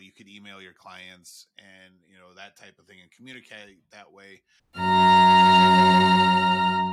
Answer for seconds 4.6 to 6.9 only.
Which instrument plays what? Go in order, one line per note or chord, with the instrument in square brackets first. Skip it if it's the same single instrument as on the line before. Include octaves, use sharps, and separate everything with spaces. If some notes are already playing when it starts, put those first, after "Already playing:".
[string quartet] F#2 A#5 F6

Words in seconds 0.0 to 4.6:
You could email your clients and, you know, that type of thing and communicate that way.